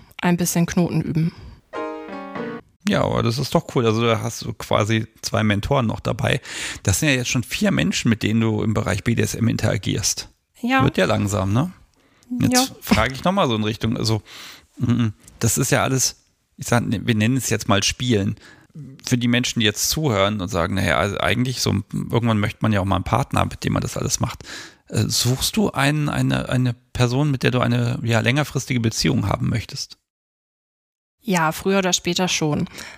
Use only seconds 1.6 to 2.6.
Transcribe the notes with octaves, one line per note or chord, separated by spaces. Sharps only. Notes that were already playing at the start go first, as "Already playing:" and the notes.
D#4 G#4 A#4 C5 D#5
G3 C#4
A#1 D3 A#3 B3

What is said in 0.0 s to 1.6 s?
ein bisschen Knoten üben.